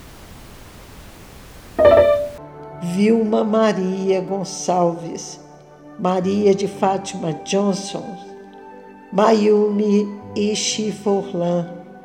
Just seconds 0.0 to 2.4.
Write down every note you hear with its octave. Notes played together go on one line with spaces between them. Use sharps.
D#5
D5
E5
D5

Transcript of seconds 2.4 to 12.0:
Vilma Maria Gonçalves, Maria de Fátima Johnson, Mayumi Ishiforlan,